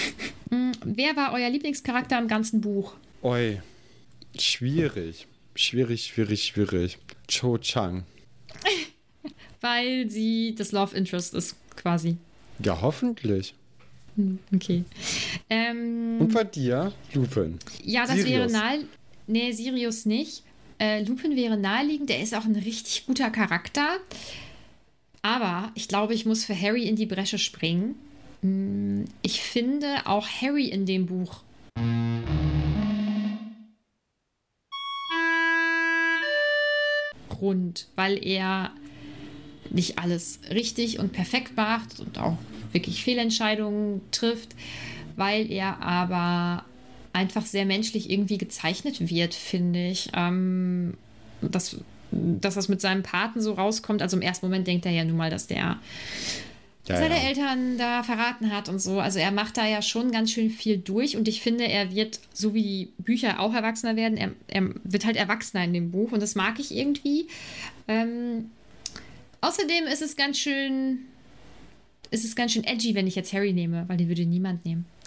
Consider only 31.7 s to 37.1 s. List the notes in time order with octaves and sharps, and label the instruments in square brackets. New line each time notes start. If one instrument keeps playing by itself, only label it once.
[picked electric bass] A#2
D1 D2 D#3
G#3 A3
[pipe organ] C#6
E4
D5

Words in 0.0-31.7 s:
Hm, wer war euer Lieblingscharakter im ganzen Buch? Oi, schwierig. Schwierig, schwierig, schwierig. Cho Chang. Weil sie das Love Interest ist, quasi. Ja, hoffentlich. Hm, okay. Ähm, Und bei dir, Lupin. Ja, das Sirius. wäre nahe. Nee, Sirius nicht. Äh, Lupin wäre naheliegend. Der ist auch ein richtig guter Charakter. Aber ich glaube, ich muss für Harry in die Bresche springen. Hm, ich finde auch Harry in dem Buch